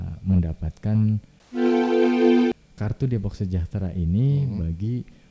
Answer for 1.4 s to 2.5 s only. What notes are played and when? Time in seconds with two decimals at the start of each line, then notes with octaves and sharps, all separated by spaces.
1.51 B3 F4 A4 G5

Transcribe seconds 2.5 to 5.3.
kartu Depok Sejahtera ini bagi